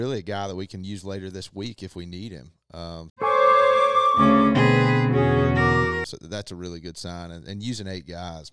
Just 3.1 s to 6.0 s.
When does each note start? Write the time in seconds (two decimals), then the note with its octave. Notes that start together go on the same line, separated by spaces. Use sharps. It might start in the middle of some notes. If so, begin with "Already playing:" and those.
3.22 A4 C5 C#5 G#5 C#6 D6
4.17 D2 C#3 C#4
4.54 B2 D3 C4 G#4 B4
5.14 E2 C#4 F#4 G#4
5.56 A#4 D6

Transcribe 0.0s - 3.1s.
really a guy that we can use later this week if we need him. Um,